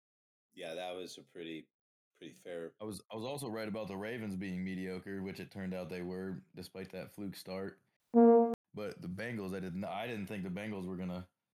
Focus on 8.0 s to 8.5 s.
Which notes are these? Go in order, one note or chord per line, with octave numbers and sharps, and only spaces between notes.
A#3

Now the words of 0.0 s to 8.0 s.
Yeah, that was a pretty pretty fair. I was I was also right about the Ravens being mediocre, which it turned out they were, despite that fluke start.